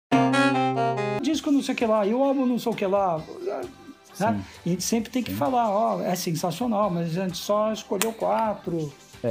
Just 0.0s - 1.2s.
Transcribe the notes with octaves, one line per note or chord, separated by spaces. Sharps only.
C3 A#3
C#4
C4
A#3
G#3